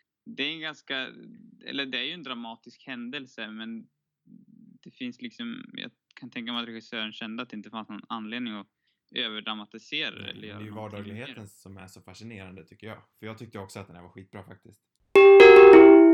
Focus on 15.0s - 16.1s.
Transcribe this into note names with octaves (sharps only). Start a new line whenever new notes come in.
G4
F#4 A#4
G4
E4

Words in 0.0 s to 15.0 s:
det är en ganska... Eller det är ju en dramatisk händelse men det finns liksom... Jag kan tänka mig att regissören kände att det inte fanns någon anledning att överdramatisera det. Eller det är ju vardagligheten som är så fascinerande tycker jag. För jag tyckte också att den här var skitbra faktiskt.